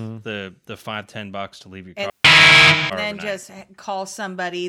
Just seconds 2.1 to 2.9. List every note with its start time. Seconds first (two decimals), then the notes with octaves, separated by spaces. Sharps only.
2.25 D#3 E4